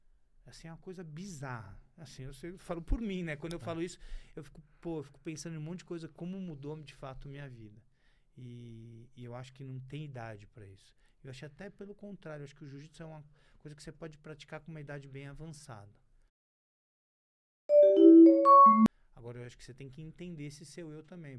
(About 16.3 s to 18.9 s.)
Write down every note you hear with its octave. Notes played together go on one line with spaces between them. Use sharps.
D5
G4
E4
C#5
C#6
A3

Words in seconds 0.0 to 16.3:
Assim, é uma coisa bizarra. Assim, eu, sei, eu falo por mim, né? Quando eu falo isso, eu fico, pô, eu fico pensando em um monte de coisa, como mudou de fato minha vida. E, e eu acho que não tem idade para isso. Eu acho até pelo contrário, eu acho que o jiu-jitsu é uma coisa que você pode praticar com uma idade bem avançada.